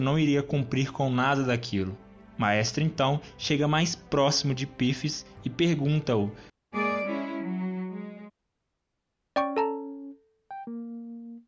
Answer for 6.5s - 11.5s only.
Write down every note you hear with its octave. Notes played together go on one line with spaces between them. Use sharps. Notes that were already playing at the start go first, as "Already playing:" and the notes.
G#3 A#3 G#4 D5
G#3 C#4 E4
F#3
G#3
C#4 D5 G5 C#6
A4 A5 A#5
G5
A#3